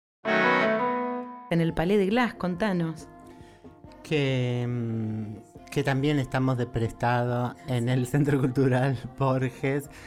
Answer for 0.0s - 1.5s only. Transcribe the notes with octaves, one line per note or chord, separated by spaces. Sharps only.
D#3 F#3 A3 C#4 F#4 C#5
B3
A3
B3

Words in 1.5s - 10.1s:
en el Palais de Glass. Contanos. que, mm, que también estamos de prestado en el Centro Cultural Borges.